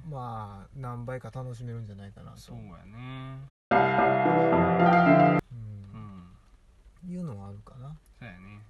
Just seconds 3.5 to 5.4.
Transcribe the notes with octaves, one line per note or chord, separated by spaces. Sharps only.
C2 F5
C2
E3
F2
F3 F5
G5
F5
D3 E5
F5